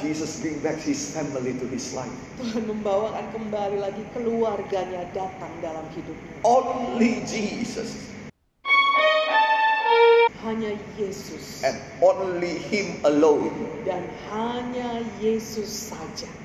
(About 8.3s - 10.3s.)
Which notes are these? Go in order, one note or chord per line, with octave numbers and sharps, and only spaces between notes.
C#6
D#5
A5
A#4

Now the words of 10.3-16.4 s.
Hanya Yesus and only him alone dan hanya Yesus saja